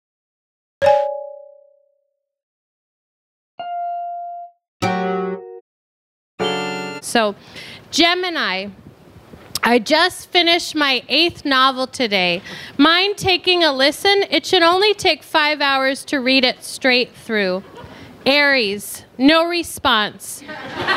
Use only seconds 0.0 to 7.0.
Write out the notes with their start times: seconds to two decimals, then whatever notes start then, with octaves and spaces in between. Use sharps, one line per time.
0.82 C#5 D5 G#5
3.59 F5
4.82 F#3 F#4 G4 A#4
6.40 C#3 F#3 D4 A4 D5 F#5 F6 G7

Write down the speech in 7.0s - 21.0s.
So, Gemini. I just finished my eighth novel today. Mind taking a listen? It should only take five hours to read it straight through. Aries, no response.